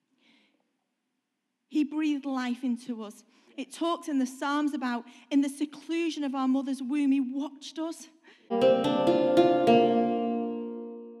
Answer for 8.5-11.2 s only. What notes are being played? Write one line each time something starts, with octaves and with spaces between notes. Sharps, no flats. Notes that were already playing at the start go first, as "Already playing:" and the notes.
Already playing: G3 A#3
C4
D4
F4
F4
A#3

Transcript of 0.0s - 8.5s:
He breathed life into us. It talks in the Psalms about in the seclusion of our mother's womb, He watched us.